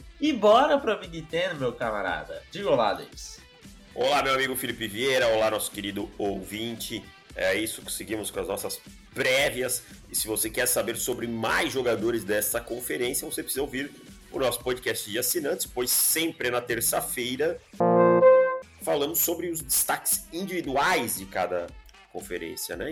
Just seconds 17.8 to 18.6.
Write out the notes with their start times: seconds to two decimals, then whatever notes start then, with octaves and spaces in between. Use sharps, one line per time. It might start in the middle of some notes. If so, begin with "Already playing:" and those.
Already playing: A#2 F3
17.93 C5
18.22 C5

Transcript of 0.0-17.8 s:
e bora pra Big Ten, meu camarada. Diga olá, Davis. Olá, meu amigo Felipe Vieira. Olá, nosso querido ouvinte. É isso que seguimos com as nossas prévias. E se você quer saber sobre mais jogadores dessa conferência, você precisa ouvir o nosso podcast de assinantes, pois sempre na terça-feira